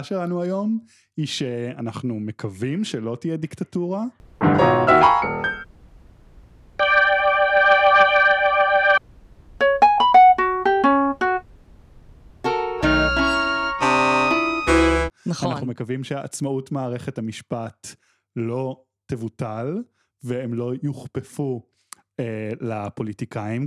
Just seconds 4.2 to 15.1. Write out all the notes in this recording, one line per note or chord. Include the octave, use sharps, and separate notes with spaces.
F1 C2 G2 D3
G#1 B2 F4 C#5 A#5
D#2 F#4 E5 E6 F6
F5 G5 G#5 A#5 B5 C#6
D#1 C#7
G6
D5 G5
C#5
G#5
B5
F#5
F#4
G4
C#4
F#4
F#4 A4 A#4
B1 D#3 A3 D#4 C#5 F6
C#4 E4 A#5 C#6
C3 D4 D#6
E4 F4
C#2 E3 E4 F#4 C5